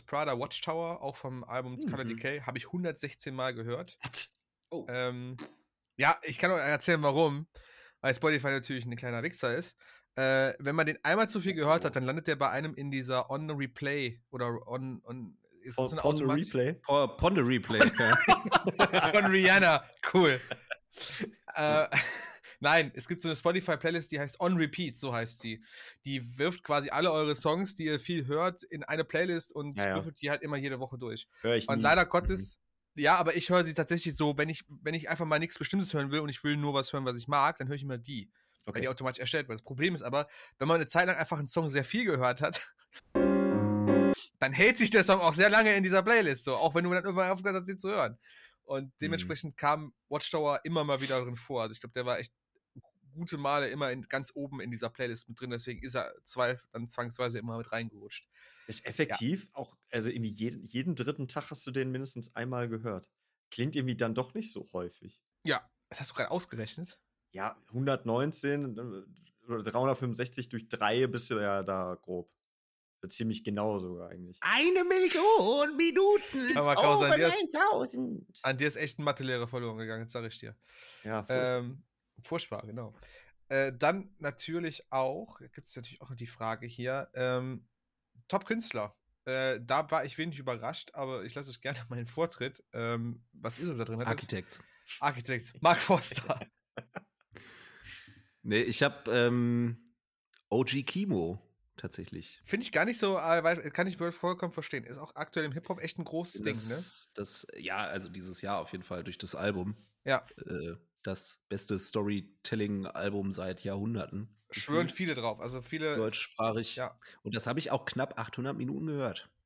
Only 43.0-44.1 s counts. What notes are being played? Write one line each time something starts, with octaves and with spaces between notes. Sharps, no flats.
G3 C#4 F4 C5
G#2
G3 C#4 F4 C5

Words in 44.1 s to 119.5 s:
dann hält sich der Song auch sehr lange in dieser Playlist, so, auch wenn du dann irgendwann aufgehört hast, den zu hören. Und dementsprechend kam Watchtower immer mal wieder drin vor. Also ich glaube, der war echt gute Male immer in, ganz oben in dieser Playlist mit drin, deswegen ist er zwei, dann zwangsweise immer mit reingerutscht. Ist effektiv auch, also irgendwie jeden, jeden dritten Tag hast du den mindestens einmal gehört. Klingt irgendwie dann doch nicht so häufig. Ja, das hast du gerade ausgerechnet. Ja, 119 äh, oder 365 durch drei bist du ja da grob. Ziemlich genau sogar eigentlich. Eine Million Minuten Aber Klaus, an dir, ist, 1000. an dir ist echt ein Mathelehrer verloren gegangen, das sag ich dir. Ja, voll. Ähm, furchtbar, genau. Äh, dann natürlich auch, gibt es natürlich auch noch die Frage hier, ähm, Top-Künstler. Äh, da war ich wenig überrascht, aber ich lasse euch gerne meinen Vortritt. Ähm, was ist so da drin? Architects. Architects. Mark Forster. Nee, ich habe ähm, OG Kimo tatsächlich. Finde ich gar nicht so, äh, kann ich vollkommen verstehen. Ist auch aktuell im Hip-Hop echt ein großes Ding, ne? das, das, ja, also dieses Jahr auf jeden Fall durch das Album. Ja. Äh, das beste Storytelling-Album seit Jahrhunderten. Schwören viele drauf. Also viele. Deutschsprachig. Ja. Und das habe ich auch knapp 800 Minuten gehört.